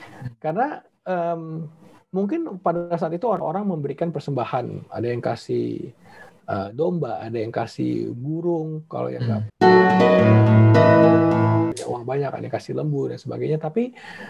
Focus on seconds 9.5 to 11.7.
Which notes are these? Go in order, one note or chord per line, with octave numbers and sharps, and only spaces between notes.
F#3 F#4 A4
F#3
B4 D#5
A2
A2
E3 B4 D#5
E3
A2